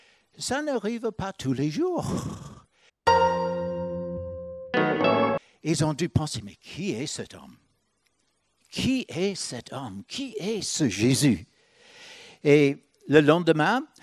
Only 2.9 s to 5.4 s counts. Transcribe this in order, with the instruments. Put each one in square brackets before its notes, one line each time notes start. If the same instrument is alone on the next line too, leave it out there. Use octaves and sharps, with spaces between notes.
[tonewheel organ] F2 [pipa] A#4 A#5 [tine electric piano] C5
[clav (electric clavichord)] D#3 B3 [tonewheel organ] F#3 A3
[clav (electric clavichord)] A1 E5 [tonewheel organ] A#3 C#4 C#5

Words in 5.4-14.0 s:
Ils ont dû penser, mais qui est cet homme? Qui est cet homme? Qui est ce Jésus? Et le lendemain,